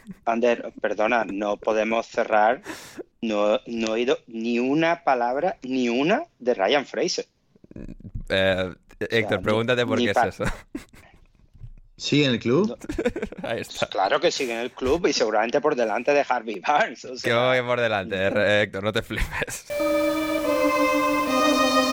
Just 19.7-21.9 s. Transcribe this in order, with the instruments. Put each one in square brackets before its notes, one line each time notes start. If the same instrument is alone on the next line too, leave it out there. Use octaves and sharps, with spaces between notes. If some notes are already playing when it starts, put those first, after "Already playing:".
Already playing: [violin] D5
[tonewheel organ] D#4
[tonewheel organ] D4 [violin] C5
[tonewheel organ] C4 [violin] D#5
[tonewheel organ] D4
C4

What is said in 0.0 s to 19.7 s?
Ander, perdona, no podemos cerrar. No, no he oído ni una palabra, ni una de Ryan Fraser. Eh, Héctor, o sea, pregúntate por qué es eso. ¿Sigue en el club? No. Ahí está. Claro que sigue en el club y seguramente por delante de Harvey Barnes. O sea, que voy por delante, eh, Héctor, no te flipes.